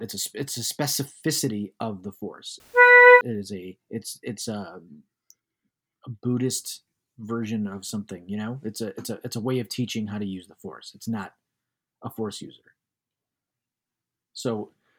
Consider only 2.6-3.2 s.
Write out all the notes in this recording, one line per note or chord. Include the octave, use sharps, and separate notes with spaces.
B4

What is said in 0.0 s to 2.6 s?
It's a. It's a specificity of the Force.